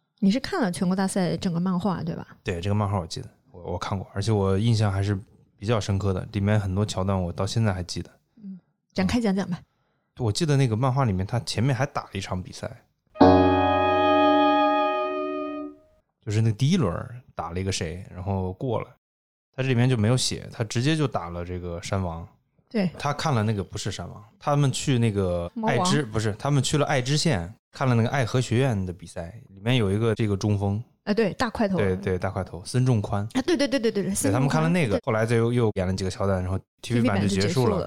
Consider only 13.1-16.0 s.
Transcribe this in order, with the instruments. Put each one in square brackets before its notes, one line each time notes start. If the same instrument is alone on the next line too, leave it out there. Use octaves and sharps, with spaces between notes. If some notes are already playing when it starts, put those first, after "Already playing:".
[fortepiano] F#2 [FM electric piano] D4 F#4 [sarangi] D#5 [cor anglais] G#5